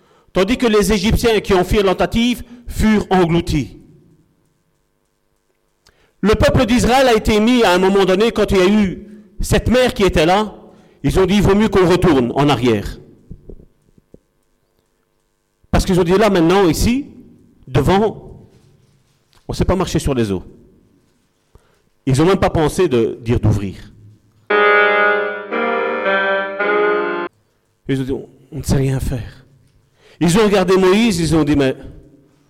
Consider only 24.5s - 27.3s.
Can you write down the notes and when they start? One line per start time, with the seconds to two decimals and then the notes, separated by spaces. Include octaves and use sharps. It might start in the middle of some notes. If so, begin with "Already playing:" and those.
Already playing: G#2 G3 G#3
25.50 G#2 G3 A#3
26.04 G3
26.58 G2 F3 G#3